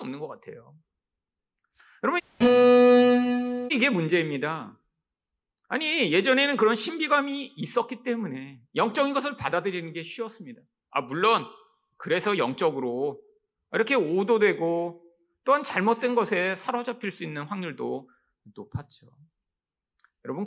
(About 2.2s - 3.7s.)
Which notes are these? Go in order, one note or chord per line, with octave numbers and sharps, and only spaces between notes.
B3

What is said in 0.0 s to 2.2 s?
없는 것 같아요. 여러분,